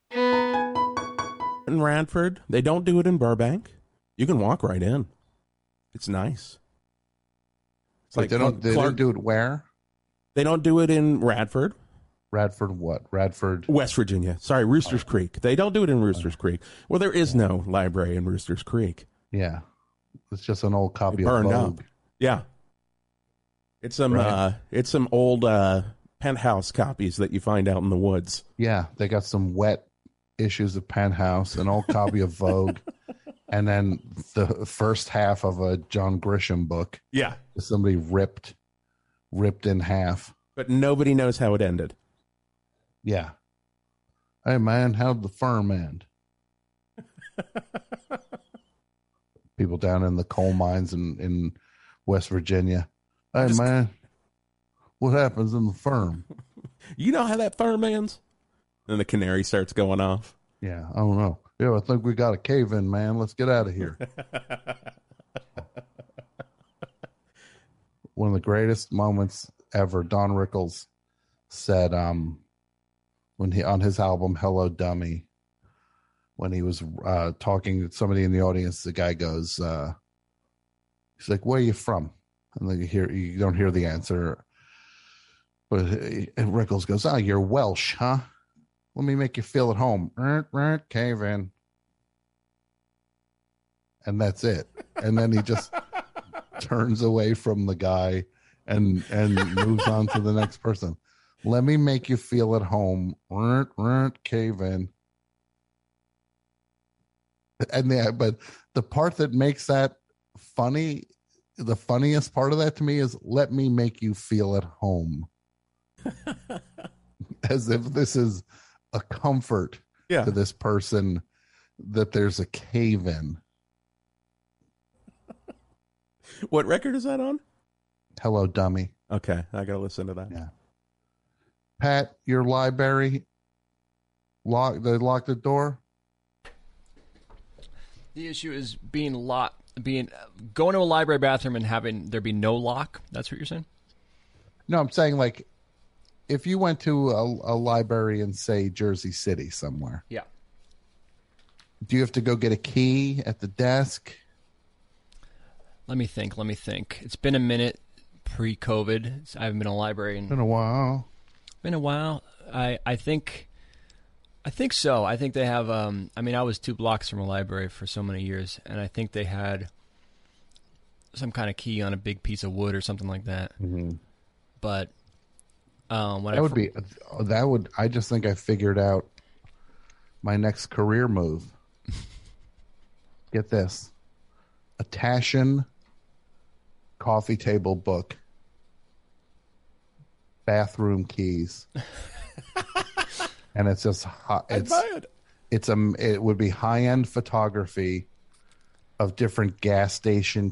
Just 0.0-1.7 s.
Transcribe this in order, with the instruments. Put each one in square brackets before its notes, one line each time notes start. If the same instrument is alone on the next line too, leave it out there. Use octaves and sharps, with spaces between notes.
[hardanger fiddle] B3
[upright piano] A#5
G#5
B5
C#6
C#6
B5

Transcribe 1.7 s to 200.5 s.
in Radford. They don't do it in Burbank. You can walk right in. It's nice. It's Wait, they don't. They Clark- don't do it where? they don't do it in Radford, Radford. What? Radford. West Virginia. Sorry, Roosters Creek. They don't do it in Roosters Creek. Well, there is no library in Roosters Creek. Yeah, it's just an old copy burned of up. Vogue. Yeah. It's some Right. uh it's some old uh penthouse copies that you find out in the woods. Yeah, they got some wet issues of Penthouse, an old copy of Vogue, and then the first half of a John Grisham book. Yeah. Somebody ripped, ripped in half. But nobody knows how it ended. Yeah. Hey man, how'd the firm end? People down in the coal mines in, in West Virginia. Hey just- man, what happens in the firm? You know how that firm ends? Then the canary starts going off. Yeah, I don't know. Yeah, I think we got a cave in, man. Let's get out of here. One of the greatest moments ever. Don Rickles said, um, when he on his album "Hello Dummy," when he was uh, talking to somebody in the audience, the guy goes, uh, "He's like, where are you from?" And then you hear you don't hear the answer, but Rickles goes, "Ah, you're Welsh, huh?" Let me make you feel at home. Cave in. And that's it. And then he just turns away from the guy and and moves on to the next person. Let me make you feel at home. Cave in. And yeah, but the part that makes that funny, the funniest part of that to me is let me make you feel at home. As if this is a comfort Yeah. to this person that there's a cave in. What record is that on? Hello, dummy. Okay, I gotta listen to that. Yeah. Pat, your library lock they locked the door. The issue is being locked, being going to a library bathroom and having there be no lock. That's what you're saying. No, I'm saying like if you went to a, a library in say Jersey City somewhere, Yeah. do you have to go get a key at the desk? Let me think. Let me think. It's been a minute pre-COVID. I haven't been in a library in Been a while. been a while. I I think I think so. I think they have. Um, I mean, I was two blocks from a library for so many years, and I think they had some kind of key on a big piece of wood or something like that. Mm-hmm. But um, when I That would fir- be that would I just think I figured out my next career move. Get this. A Taschen coffee table book. Bathroom keys. and it's just hot I'd it's buy it. it's a it would be high end photography of different gas station